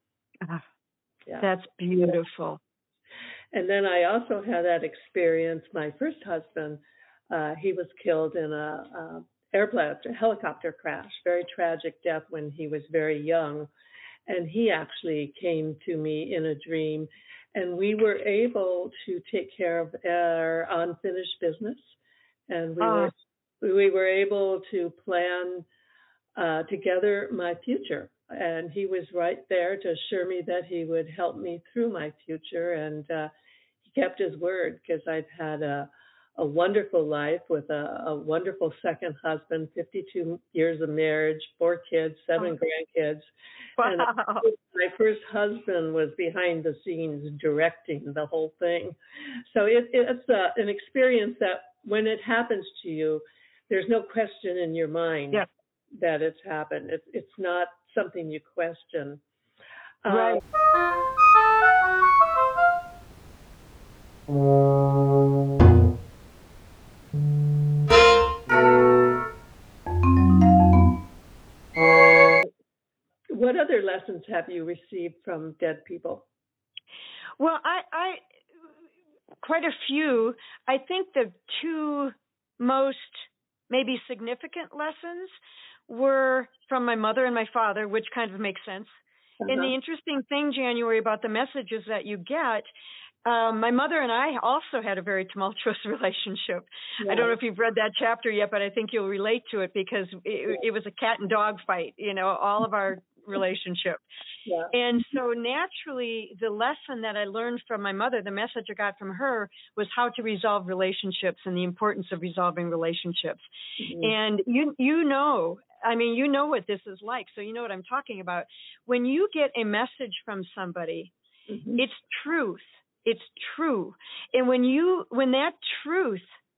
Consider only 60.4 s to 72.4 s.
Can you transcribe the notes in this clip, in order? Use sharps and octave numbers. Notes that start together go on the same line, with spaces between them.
D#5
F4
C5
D#6
A4
F#5
F#4
C#6
E5
C5
F5
C#3
F2 A#2 B3
D3
C#2 C4 F4 A#4
B2 A3 A4 A#4
F2
C4
F#3
D#4
F5
F2
B3
E3 C#5 C7 C#7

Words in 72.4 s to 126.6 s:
Uh, what other lessons have you received from dead people? Well, I, I quite a few. I think the two most maybe significant lessons were from my mother and my father, which kind of makes sense. Uh-huh. And the uh-huh. interesting thing, January, about the messages that you get, um, my mother and I also had a very tumultuous relationship. Yeah. I don't know if you've read that chapter yet, but I think you'll relate to it because it, it was a cat and dog fight. You know, all of our relationship. Yeah. And so naturally, the lesson that I learned from my mother, the message I got from her was how to resolve relationships and the importance of resolving relationships. Mm-hmm. And you, you know, I mean, you know what this is like, so you know what I'm talking about. When you get a message from somebody, mm-hmm. it's truth. It's true. And when you, when that truth